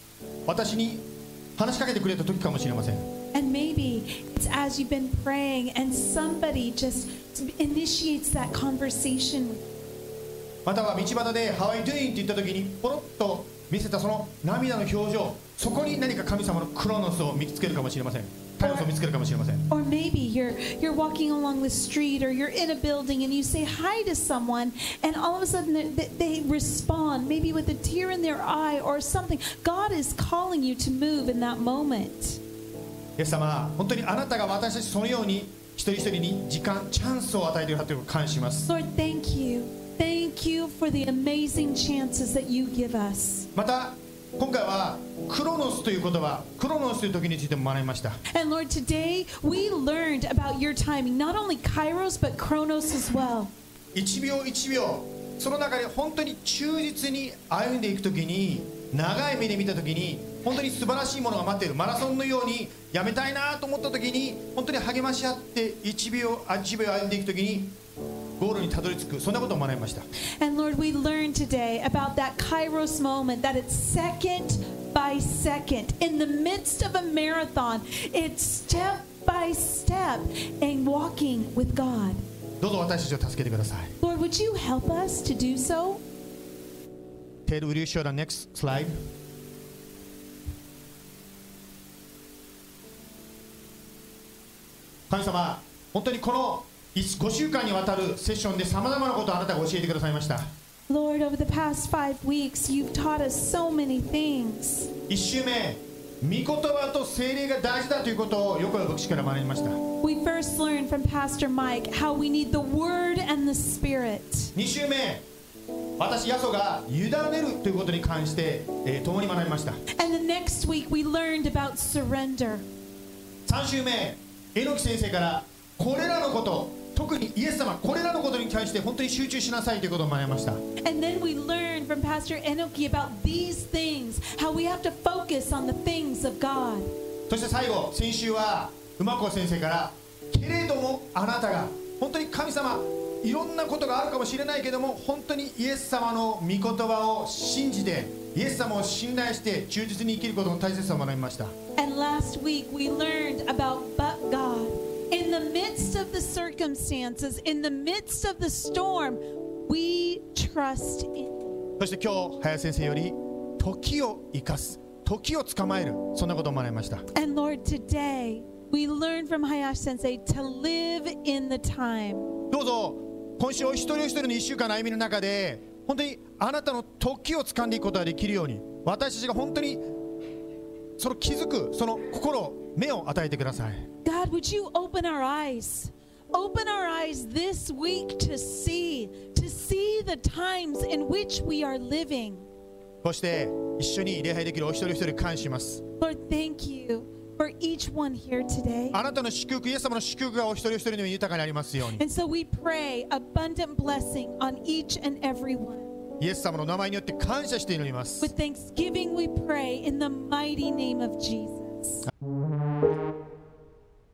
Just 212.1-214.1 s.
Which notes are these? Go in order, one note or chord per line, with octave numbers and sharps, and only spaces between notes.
C#3
D#3
D3
D#3 G#4 A#4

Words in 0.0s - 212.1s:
私に話しかけてくれた時かもしれません And maybe it's as you've been praying and somebody just initiates that conversation with you. または道端で「How are you doing?」って言った時にポロッと見せたその涙の表情 そこに何か神様のクロノスを見つけるかもしれません カイロスを見つけるかもしれません Or maybe you're you're walking along the street or you're in a building and you say hi to someone and all of a sudden they, they they respond maybe with a tear in their eye or something. God is calling you to move in that moment. イエス様本当にあなたが私たちそのように一人一人に時間チャンスを与えてくださっていることを感謝します Lord, thank you. Thank you for the amazing chances that you give us. また今回はクロノスという言葉クロノスという時についても学びました。And Lord, today we learned about your timing, not only Kairos but Chronos as well. 1秒1秒。その中で本当に忠実に歩んでいく時に長い目で見た時に本当に素晴らしいものが待っている。マラソンのようにやめたいなと思った時に本当に励まし合って1秒あ1秒歩んでいく時に ゴールにたどり着くそんなことを学びました And Lord, we learned today about that Kairos moment, that it's second by second. In the midst of a marathon, it's step by step and walking with God. どうぞ私たちを助けてください Lord, would you help us to do so? Ted, will you show the next slide? 神様、本当にこの 5週間にわたるセッションでさまざまなことをあなたが教えてくださいました。Lord, over the past five weeks, you've taught us so many things. 1週目、御言葉と精霊が大事だということを横山牧師から学びました。We first learned from Pastor Mike how we need the Word and the Spirit. 2週目、私、ヤソが委ねるということに関して、えー共に学びました。And the next week, we learned about surrender. 3週目、榎木先生からこれらのこと、特にイエス様、これらのことに対して本当に集中しなさいということを学びました。And then we learned from Pastor Enoki about these things, how we have to focus on the things of God. そして最後、先週は馬子先生から、けれどもあなたが、本当に神様、いろんなことがあるかもしれないけども、本当にイエス様の御言葉を信じて、イエス様を信頼して、忠実に生きることの大切さを学びました。And last week, we learned about but God. In the midst of the circumstances, in the midst of the storm, we trust in そして今日林先生より時を生かす時を捕まえるそんなことを学びました。どうぞ今週お一人お一人の一週間の歩みの中で本当にあなたの時を掴んでいくことができるように私たちが本当にその気づくその心目を与えてください。God, would you open our eyes? Open our eyes this week to see, to see the times in which we are living. そして 一緒に礼拝できるお一人お一人感謝します Lord, thank you for each one here today. あなたの祝福イエス様の祝福がお一人お一人に豊かになりますように And so we pray abundant blessing on each and every one. イエス様の名前によって感謝して祈ります With thanksgiving, we pray in the mighty name of Jesus.